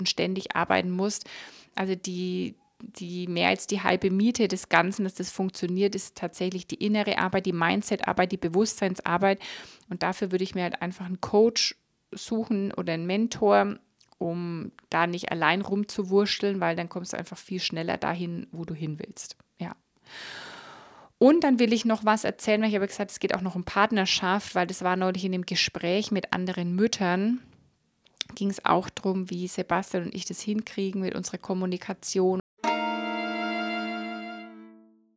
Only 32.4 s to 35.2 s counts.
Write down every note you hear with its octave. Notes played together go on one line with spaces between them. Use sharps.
A3 D#4 E4 A#4 F5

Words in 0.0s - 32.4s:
und ständig arbeiten musst. Also die, die mehr als die halbe Miete des Ganzen, dass das funktioniert, ist tatsächlich die innere Arbeit, die Mindset-Arbeit, die Bewusstseinsarbeit. Und dafür würde ich mir halt einfach einen Coach suchen oder einen Mentor, um da nicht allein rumzuwurschteln, weil dann kommst du einfach viel schneller dahin, wo du hin willst. Ja. Und dann will ich noch was erzählen, weil ich habe gesagt, es geht auch noch um Partnerschaft, weil das war neulich in dem Gespräch mit anderen Müttern ging es auch darum, wie Sebastian und ich das hinkriegen mit unserer Kommunikation